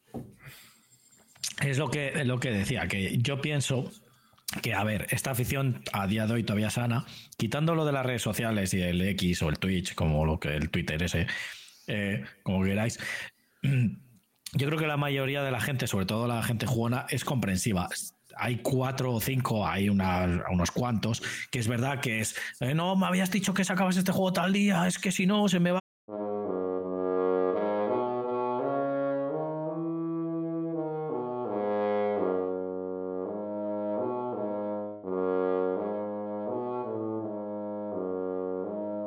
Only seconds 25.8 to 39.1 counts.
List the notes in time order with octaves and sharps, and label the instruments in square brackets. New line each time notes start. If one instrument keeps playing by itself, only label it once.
[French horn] G#2
F#2
F#2
G#2
B2
B2
C#3
D#3
E3
D#3
B2
G#2
F#2
G#2
B2
G#2
F#2
G#2
B2
A2
G#2
F#2
G#2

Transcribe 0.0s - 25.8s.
Es lo que, lo que decía, que yo pienso que, a ver, esta afición a día de hoy todavía sana, quitando lo de las redes sociales y el X o el Twitch, como lo que el Twitter ese, eh, como queráis, yo creo que la mayoría de la gente, sobre todo la gente jugona, es comprensiva. Hay cuatro o cinco, hay unos cuantos, que es verdad que es, eh, no, me habías dicho que sacabas este juego tal día, es que si no, se me va